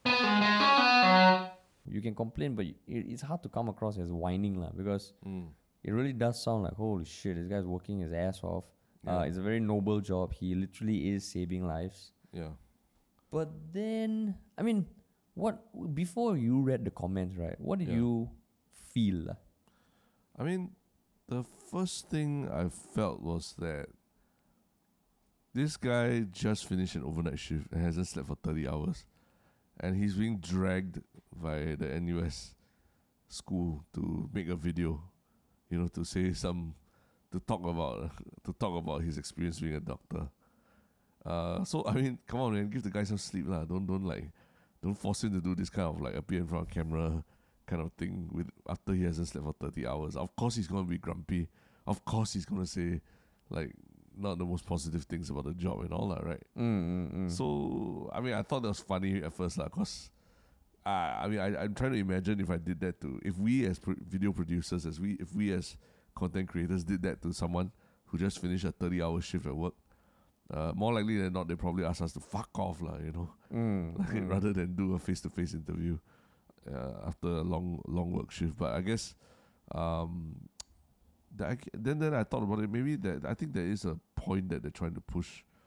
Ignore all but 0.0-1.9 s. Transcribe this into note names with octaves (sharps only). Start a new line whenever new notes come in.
B3
G#3
G#3
C#4
B3
F#3